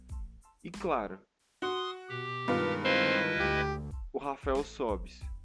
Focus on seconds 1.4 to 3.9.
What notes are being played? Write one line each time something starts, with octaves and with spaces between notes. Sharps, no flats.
F#4 C6 D#6
B2 G4
G2 D#3 G#3 B3 F4
C4 E4 B4 D#5
D2 G4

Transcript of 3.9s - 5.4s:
o Rafael Sobis,